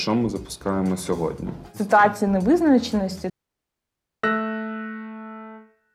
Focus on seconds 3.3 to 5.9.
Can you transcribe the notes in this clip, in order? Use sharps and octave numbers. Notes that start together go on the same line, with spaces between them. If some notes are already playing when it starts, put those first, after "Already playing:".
A3 E6 F#6 A#6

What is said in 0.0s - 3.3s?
що ми запускаємо сьогодні? в ситуації невизначеності